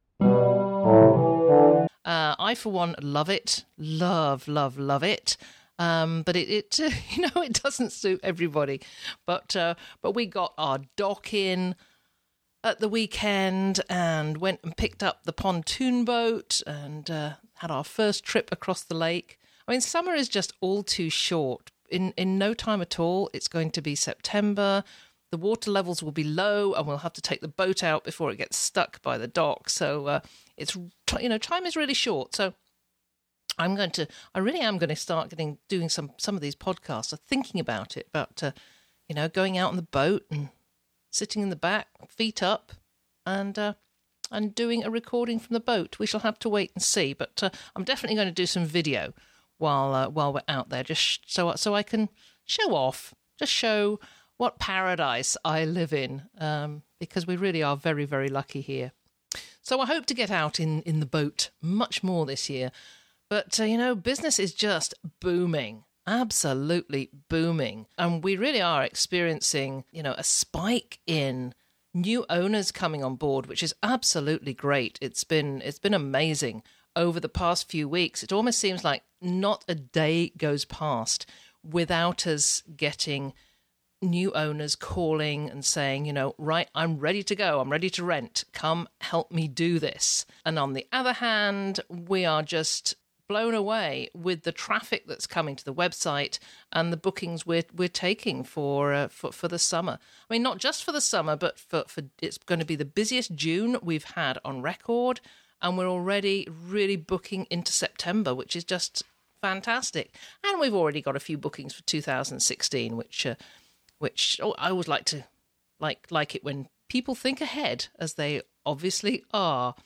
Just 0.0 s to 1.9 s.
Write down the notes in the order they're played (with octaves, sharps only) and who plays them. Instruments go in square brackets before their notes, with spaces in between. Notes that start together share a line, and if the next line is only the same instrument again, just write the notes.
[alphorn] B2 [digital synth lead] G3
[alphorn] A2 [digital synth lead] F#3
[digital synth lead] C3
E3
[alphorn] D3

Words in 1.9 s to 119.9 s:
Uh, I, for one, love it, love, love, love it. Um, but it, it you know, it doesn't suit everybody. But uh, but we got our dock in at the weekend and went and picked up the pontoon boat and uh, had our first trip across the lake. I mean, summer is just all too short. In in no time at all, it's going to be September. The water levels will be low, and we'll have to take the boat out before it gets stuck by the dock. So uh, it's you know time is really short. So I'm going to I really am going to start getting doing some some of these podcasts. Or thinking about it, about uh, you know going out on the boat and sitting in the back, feet up, and uh, and doing a recording from the boat. We shall have to wait and see, but uh, I'm definitely going to do some video while uh, while we're out there, just so so I can show off, just show what paradise I live in, um, because we really are very very lucky here. So I hope to get out in in the boat much more this year, but uh, you know, business is just booming absolutely booming. And we really are experiencing, you know, a spike in new owners coming on board, which is absolutely great. It's been it's been amazing over the past few weeks. It almost seems like not a day goes past without us getting new owners calling and saying, you know, right, I'm ready to go. I'm ready to rent. Come help me do this. And on the other hand, we are just blown away with the traffic that's coming to the website and the bookings we're we're taking for uh, for for the summer. I mean, not just for the summer, but for for it's going to be the busiest June we've had on record, and we're already really booking into September, which is just fantastic. And we've already got a few bookings for 2016, which uh, which oh, I always like to like like it when people think ahead, as they obviously are.